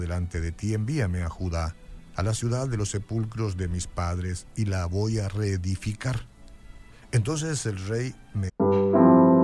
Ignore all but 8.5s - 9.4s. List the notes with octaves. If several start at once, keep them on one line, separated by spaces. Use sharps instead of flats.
G2
F3 C4 E4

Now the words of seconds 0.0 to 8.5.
delante de ti, envíame a Judá, a la ciudad de los sepulcros de mis padres, y la voy a reedificar. Entonces el rey me